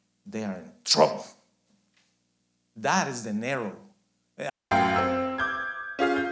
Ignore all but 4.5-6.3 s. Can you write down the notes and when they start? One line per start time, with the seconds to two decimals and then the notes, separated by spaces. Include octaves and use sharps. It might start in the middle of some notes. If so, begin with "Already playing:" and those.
4.71 A1 F#2 F#3 F5 G5 C7
4.96 C4 E6
5.38 D6 G6 G#6
5.99 C#4 F4 G#4 F5
6.16 G6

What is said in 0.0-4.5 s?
They are in trouble. That is the narrow, eh,